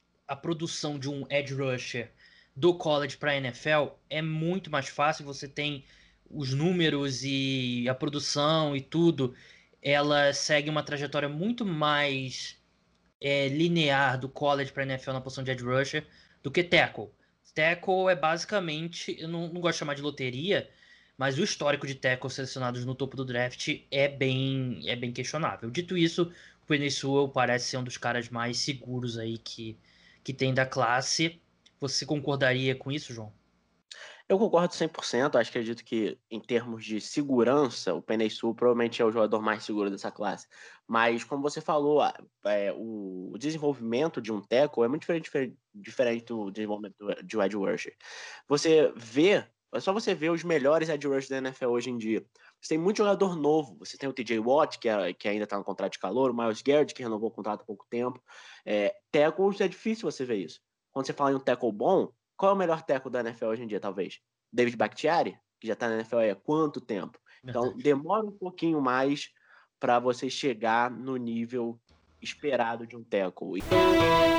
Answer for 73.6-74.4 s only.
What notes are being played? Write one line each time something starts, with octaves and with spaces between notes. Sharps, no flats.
F#3 E4
E3